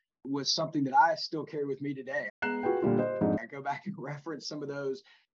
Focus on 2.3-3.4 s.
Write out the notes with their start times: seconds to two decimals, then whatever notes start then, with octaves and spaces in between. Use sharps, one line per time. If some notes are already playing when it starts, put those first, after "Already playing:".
2.42 G#3 B3 A#5 F#6 C7 E7
2.63 F4 F#4 G#4 B4 G5
2.82 A#2 D3 G3 F4
2.99 C5 D#5
3.21 F2 G#2 D4 D#4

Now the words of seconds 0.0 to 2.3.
was something that I still carry with me today.